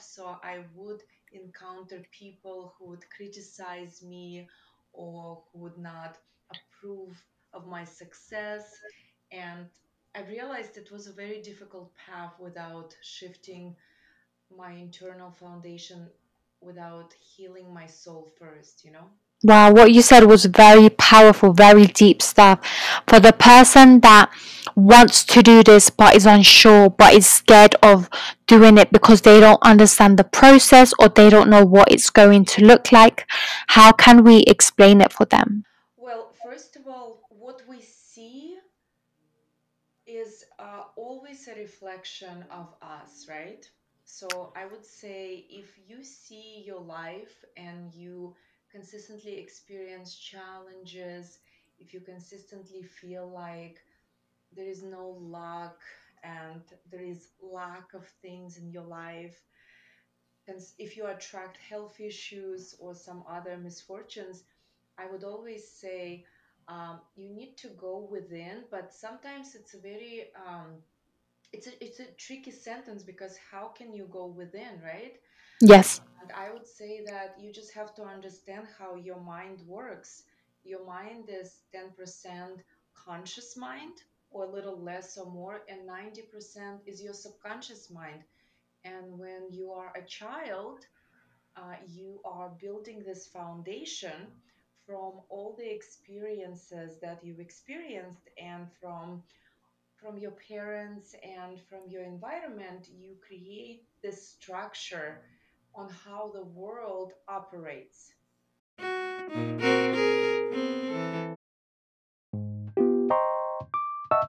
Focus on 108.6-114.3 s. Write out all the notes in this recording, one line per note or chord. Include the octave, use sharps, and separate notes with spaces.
F#4
A#2 D#4
C4 F#4 A#4
G#4 A#4
B3 C4
E3 A4
G#2
B3 F4 G4
C5 D#5 G5 A#5 C6 C#6
D6
D#5 E5 F#5 A5 C#6 E6